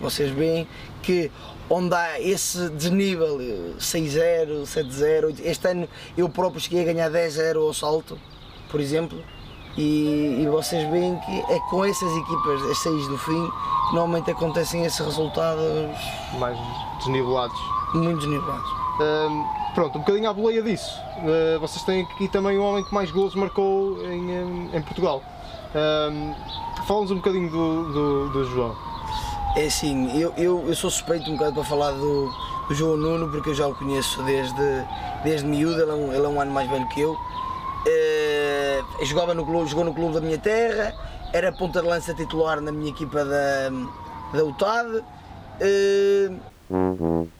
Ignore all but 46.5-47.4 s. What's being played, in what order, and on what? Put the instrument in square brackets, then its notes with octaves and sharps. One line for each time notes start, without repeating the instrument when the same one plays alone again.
[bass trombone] F#2
E2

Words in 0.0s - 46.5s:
vocês veem que onde há esse desnível 6-0, 7-0, este ano eu próprio cheguei a ganhar 10-0 ao salto, por exemplo, e, e, vocês veem que é com essas equipas, as 6 do fim, que normalmente acontecem esses resultados mais desnivelados. Muito desnivelados. Pronto, um bocadinho à boleia disso. Uh, vocês têm aqui também o homem que mais golos marcou em, em Portugal. Um, Fala-nos um bocadinho do, do, do, João. É assim, eu, eu, eu sou suspeito um bocado para falar do, do João Nuno, porque eu já o conheço desde, desde miúdo, ele é, um, ele é um ano mais velho que eu. Uh, jogava no clube, jogou no clube da minha terra, era ponta de lança titular na minha equipa da, da UTAD. Uh,